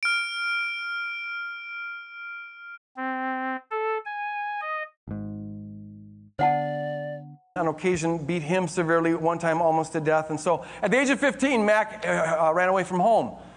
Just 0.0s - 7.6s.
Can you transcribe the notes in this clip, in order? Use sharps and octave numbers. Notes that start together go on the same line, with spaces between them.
F6 D7
C4
A4
G#5
D#5
G#1 G#2
D3 B3 C5 D5 F#5 A5